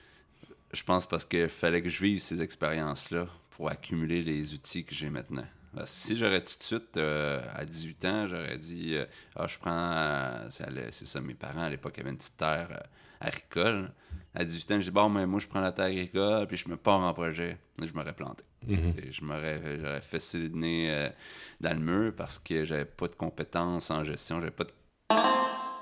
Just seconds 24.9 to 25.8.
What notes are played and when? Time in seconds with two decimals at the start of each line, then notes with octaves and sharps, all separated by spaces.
25.10 A3
25.17 A#3
25.24 C4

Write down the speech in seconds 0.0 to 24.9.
Je pense parce qu'il fallait que je vive ces expériences-là pour accumuler les outils que j'ai maintenant. Si j'aurais tout de suite, euh, à 18 ans, j'aurais dit euh, Ah, je prends. c'est ça, mes parents à l'époque avaient une petite terre agricole à 18 ans, je dis bon, mais moi, je prends la terre agricole, puis je me pars en projet. je m'aurais planté. Mhm. Je m'aurais j'aurais fait le nez euh, dans le mur parce que j'avais pas de compétences en gestion, j'avais pas